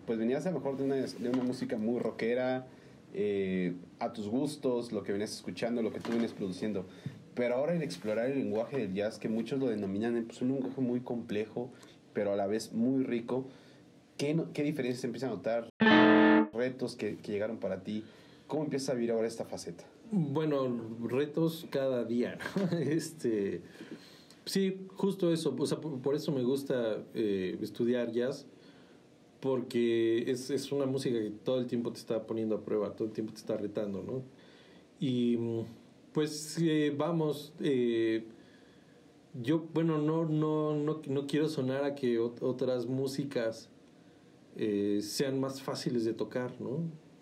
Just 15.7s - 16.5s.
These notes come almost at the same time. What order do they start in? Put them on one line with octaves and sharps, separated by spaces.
A3 A4 D#4